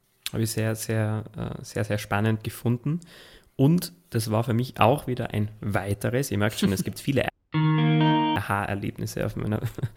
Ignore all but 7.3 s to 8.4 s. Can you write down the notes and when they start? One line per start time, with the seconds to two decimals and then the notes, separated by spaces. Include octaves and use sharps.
7.54 D#3
7.78 A#3
8.01 D#4